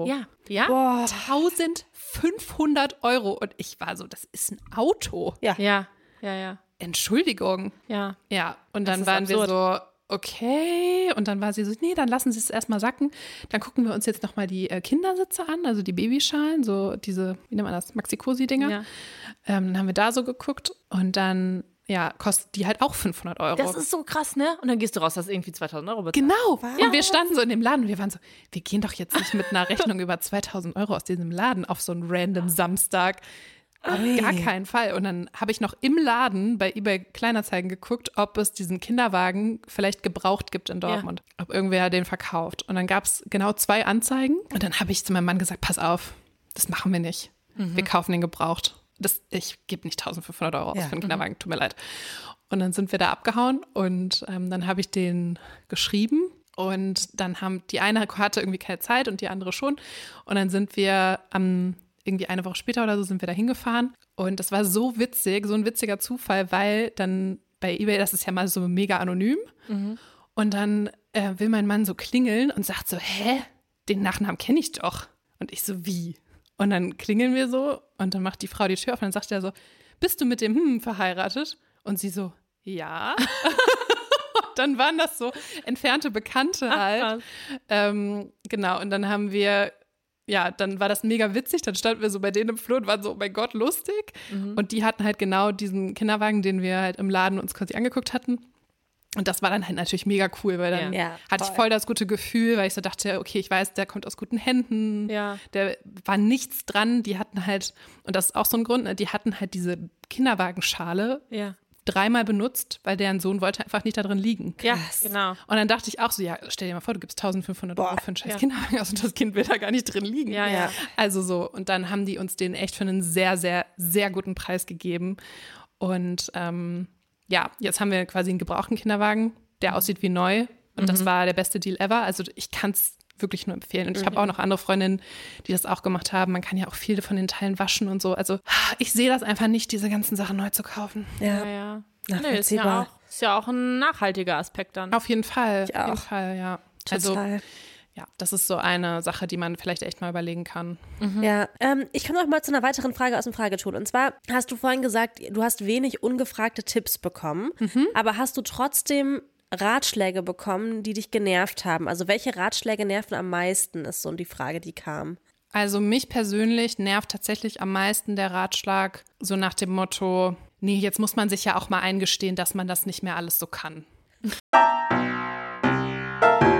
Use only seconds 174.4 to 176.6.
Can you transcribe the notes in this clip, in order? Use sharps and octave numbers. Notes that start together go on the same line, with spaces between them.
E5 G5 A5 A#5 D6
B1
C2
A#4 E5 F5 A5
D#2 A#2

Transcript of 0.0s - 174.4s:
Ja. Ja? 1500 Euro. Und ich war so, das ist ein Auto. Ja. Ja. Ja, ja. Entschuldigung. Ja. Ja, und dann waren wir absurd. so, okay. Und dann war sie so, nee, dann lassen Sie es erstmal sacken. Dann gucken wir uns jetzt nochmal die äh, Kindersitze an, also die Babyschalen, so diese, wie nennt man das, Maxi-Cosi-Dinger. Ja. Ähm, dann haben wir da so geguckt und dann, ja, kostet die halt auch 500 Euro. Das ist so krass, ne? Und dann gehst du raus, hast irgendwie 2000 Euro bezahlt. Genau. Und wir standen so in dem Laden und wir waren so, wir gehen doch jetzt nicht mit einer Rechnung über 2000 Euro aus diesem Laden auf so einen random Samstag. Auf gar keinen Fall. Und dann habe ich noch im Laden bei eBay Kleinanzeigen geguckt, ob es diesen Kinderwagen vielleicht gebraucht gibt in Dortmund. Ob irgendwer den verkauft. Und dann gab es genau zwei Anzeigen. Und dann habe ich zu meinem Mann gesagt, pass auf, das machen wir nicht. Wir kaufen den gebraucht. Das, ich gebe nicht 1500 Euro aus Ja. für einen Kinderwagen, tut mir leid. Und dann sind wir da abgehauen und ähm, dann habe ich den geschrieben Und dann haben die eine hatte irgendwie keine Zeit und die andere schon. Und dann sind wir am irgendwie eine Woche später oder so sind wir da hingefahren. Und das war so witzig, so ein witziger Zufall, weil dann bei eBay, das ist ja mal so mega anonym. Und dann äh, will mein Mann so klingeln und sagt so, hä, den Nachnamen kenne ich doch. Und ich so, wie? Und dann klingeln wir so und dann macht die Frau die Tür auf und dann sagt er so, bist du mit dem Hm verheiratet? Und sie so, ja. dann waren das so entfernte Bekannte halt. ähm, genau, und dann haben wir, ja, dann war das mega witzig. Dann standen wir so bei denen im Flur und waren so, oh mein Gott, lustig. Und die hatten halt genau diesen Kinderwagen, den wir halt im Laden uns quasi angeguckt hatten. Und das war dann halt natürlich mega cool, weil dann Ja. Ja, hatte ich voll. voll das gute Gefühl, weil ich so dachte, okay, ich weiß, der kommt aus guten Händen. Ja. Der war nichts dran. Die hatten halt, und das ist auch so ein Grund, ne, die hatten halt diese Kinderwagenschale Ja. Dreimal benutzt, weil deren Sohn wollte einfach nicht da drin liegen. Ja, genau. Und dann dachte ich auch so, ja, stell dir mal vor, du gibst 1500 Euro für einen scheiß Ja. Kinderwagen aus und das Kind will da gar nicht drin liegen. Ja, ja. Also so, und dann haben die uns den echt für einen sehr, sehr, sehr guten Preis gegeben. Und ähm, ja, jetzt haben wir quasi einen gebrauchten Kinderwagen, der aussieht wie neu. Und das war der beste Deal ever. Also ich kann es wirklich nur empfehlen. Und ich habe auch noch andere Freundinnen, die das auch gemacht haben. Man kann ja auch viele von den Teilen waschen und so. Also ich sehe das einfach nicht, diese ganzen Sachen neu zu kaufen. Ja, Ja. ja. Nee, ist ja, auch, ist ja auch ein nachhaltiger Aspekt dann. Auf jeden Fall. Ich Auf jeden. Fall, ja. Also Total. ja, das ist so eine Sache, die man vielleicht echt mal überlegen kann. Ja, ähm, ich komme noch mal zu einer weiteren Frage aus dem Fragetool. Und zwar hast du vorhin gesagt, du hast wenig ungefragte Tipps bekommen, aber hast du trotzdem Ratschläge bekommen, die dich genervt haben? Also welche Ratschläge nerven am meisten, ist so die Frage, die kam. Also mich persönlich nervt tatsächlich am meisten der Ratschlag, so nach dem Motto, nee, jetzt muss man sich ja auch mal eingestehen, dass man das nicht mehr alles so kann.